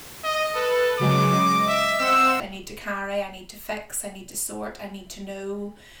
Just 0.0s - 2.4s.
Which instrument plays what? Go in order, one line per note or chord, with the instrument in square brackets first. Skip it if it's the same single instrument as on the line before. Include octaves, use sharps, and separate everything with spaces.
[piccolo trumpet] D#5
[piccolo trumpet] A4 [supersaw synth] B4
[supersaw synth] C#3 F#3 G#3 [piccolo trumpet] D6
[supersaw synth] D#5
[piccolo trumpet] E5
[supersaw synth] C4 C5 F#5 [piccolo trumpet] E6